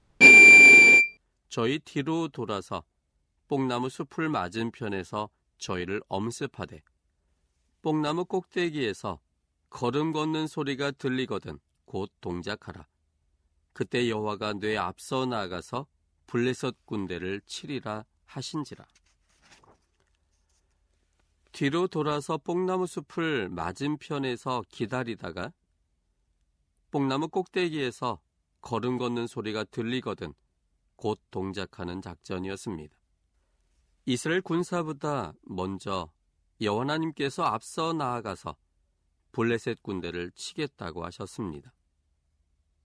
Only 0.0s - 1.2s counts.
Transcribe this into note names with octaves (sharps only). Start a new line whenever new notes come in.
D7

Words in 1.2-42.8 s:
저희 뒤로 돌아서 뽕나무 숲을 맞은편에서 저희를 엄습하되 뽕나무 꼭대기에서 걸음 걷는 소리가 들리거든 곧 동작하라. 그때 여호와가 뇌 앞서 나가서 블레셋 군대를 치리라 하신지라. 뒤로 돌아서 뽕나무 숲을 맞은편에서 기다리다가 뽕나무 꼭대기에서 걸음 걷는 소리가 들리거든 곧 동작하는 작전이었습니다. 이스라엘 군사보다 먼저 여호와님께서 앞서 나아가서 블레셋 군대를 치겠다고 하셨습니다.